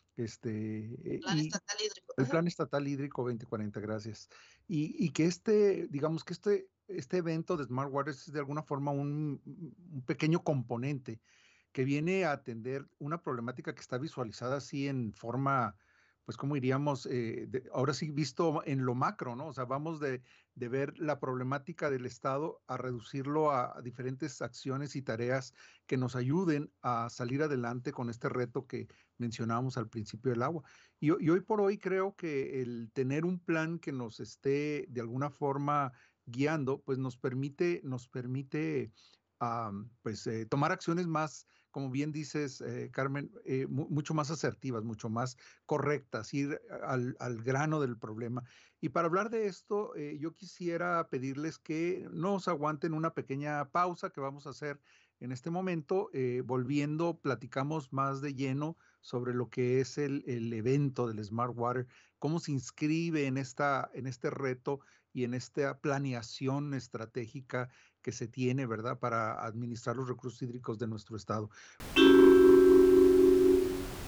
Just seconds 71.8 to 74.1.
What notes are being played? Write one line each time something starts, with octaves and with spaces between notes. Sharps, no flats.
C#4 E4 F#4 G4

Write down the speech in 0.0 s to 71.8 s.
Este, el plan estatal hídrico. El plan estatal hídrico 2040, gracias. Y, y, que este, digamos que este, este evento de Smart Water es de alguna forma un, un pequeño componente que viene a atender una problemática que está visualizada así en forma pues como iríamos, eh, ahora sí visto en lo macro, ¿no? O sea, vamos de, ver la problemática del Estado a reducirlo a, diferentes acciones y tareas que nos ayuden a salir adelante con este reto que mencionábamos al principio del agua. Y, y hoy por hoy creo que el tener un plan que nos esté de alguna forma guiando, pues nos permite, nos permite pues, eh, tomar acciones más, como bien dices, eh, Carmen, eh, mucho más asertivas, mucho más correctas, ir al, al, grano del problema. Y para hablar de esto, yo quisiera pedirles que nos aguanten una pequeña pausa que vamos a hacer en este momento, volviendo, platicamos más de lleno sobre lo que es el, el, evento del Smart Water, cómo se inscribe en, esta, en este reto y en esta planeación estratégica que se tiene, ¿verdad?, para administrar los recursos hídricos de nuestro estado.